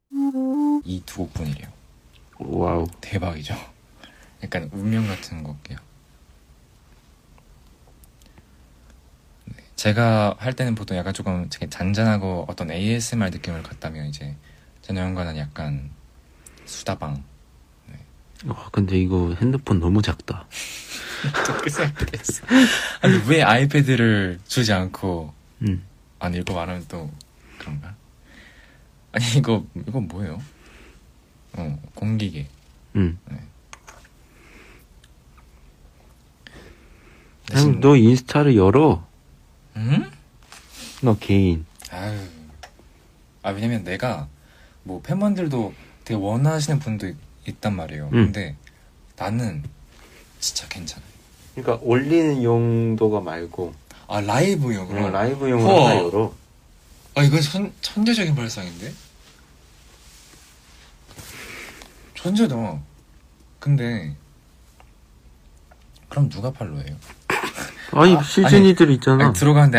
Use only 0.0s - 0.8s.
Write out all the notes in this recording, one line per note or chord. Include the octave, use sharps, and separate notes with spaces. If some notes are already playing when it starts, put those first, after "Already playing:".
C#4
C4
D4